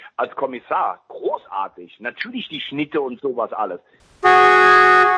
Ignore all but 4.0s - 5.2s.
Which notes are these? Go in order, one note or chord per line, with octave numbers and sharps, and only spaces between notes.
F#4 G#4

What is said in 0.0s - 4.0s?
als Kommissar, großartig. Natürlich die Schnitte und sowas alles.